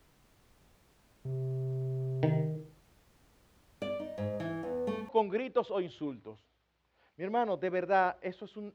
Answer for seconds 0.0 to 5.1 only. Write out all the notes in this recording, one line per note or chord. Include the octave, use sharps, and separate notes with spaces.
C3
D#3
D5
D#4
G#2
E3
E2
A3